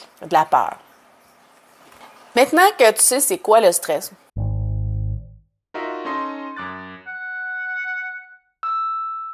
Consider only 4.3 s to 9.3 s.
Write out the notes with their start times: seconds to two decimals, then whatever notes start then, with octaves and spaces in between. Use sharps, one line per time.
4.37 G#1
5.74 D#4 F4 F#4 A#4 D#5 E5
6.05 C#4 D#4 A4 D#5 C6
6.56 F#2 D6 F#6 A6
7.07 F#5
8.63 E6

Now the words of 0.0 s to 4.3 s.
de la peur. Maintenant que tu sais c'est quoi le stress,